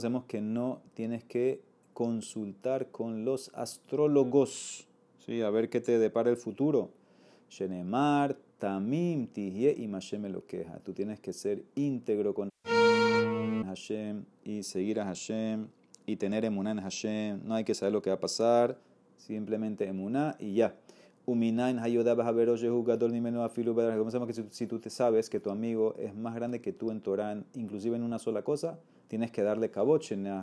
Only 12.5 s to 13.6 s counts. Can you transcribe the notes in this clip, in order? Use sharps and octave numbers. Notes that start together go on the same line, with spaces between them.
A2 A3 A#4